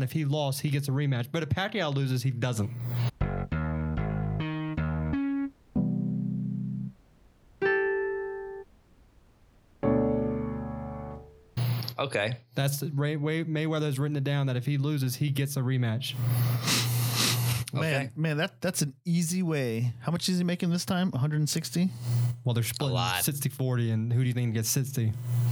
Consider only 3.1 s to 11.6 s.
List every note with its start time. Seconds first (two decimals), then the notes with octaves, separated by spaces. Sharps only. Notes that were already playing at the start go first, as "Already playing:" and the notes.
3.21 F#1
3.52 D#2
3.97 G#1
4.40 D#3
4.77 D#2
5.13 C#4
5.76 C3 E3 G3 B3
7.62 G4 A4
9.83 D2 B2 D4 A4 C#5 D5